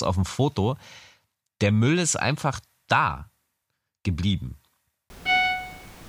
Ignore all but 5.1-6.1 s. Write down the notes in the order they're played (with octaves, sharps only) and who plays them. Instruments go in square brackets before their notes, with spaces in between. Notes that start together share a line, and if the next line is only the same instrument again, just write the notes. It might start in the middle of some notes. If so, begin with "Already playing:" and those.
[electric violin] F#5